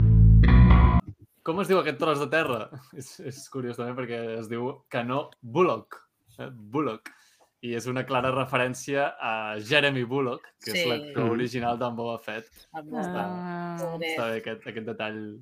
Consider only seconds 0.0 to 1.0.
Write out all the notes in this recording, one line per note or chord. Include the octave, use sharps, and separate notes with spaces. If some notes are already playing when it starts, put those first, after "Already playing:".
Already playing: A1 A2
A#2
B1 B2
A#1 A#2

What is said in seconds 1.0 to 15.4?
Com es diu aquest tros de terra? És, és curiós també perquè es diu Canó Bullock. Eh? Bullock. I és una clara referència a Jeremy Bullock, que Sí. és l'actor original d'en Boba Fett. Ah. Ah, Està bé aquest, aquest detall